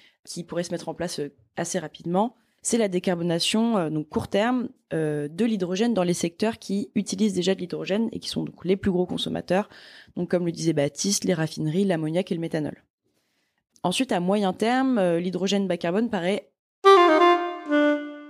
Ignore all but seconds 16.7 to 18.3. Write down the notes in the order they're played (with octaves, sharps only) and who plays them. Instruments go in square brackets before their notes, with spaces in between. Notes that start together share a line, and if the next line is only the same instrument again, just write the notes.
[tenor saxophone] G4
F4
D#4
F4
D4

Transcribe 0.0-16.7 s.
qui pourrait se mettre en place assez rapidement, c'est la décarbonation euh, donc court terme euh, de l'hydrogène dans les secteurs qui utilisent déjà de l'hydrogène et qui sont donc les plus gros consommateurs, donc comme le disait Baptiste, les raffineries, l'ammoniac et le méthanol. Ensuite, à moyen terme, euh, l'hydrogène bas carbone paraît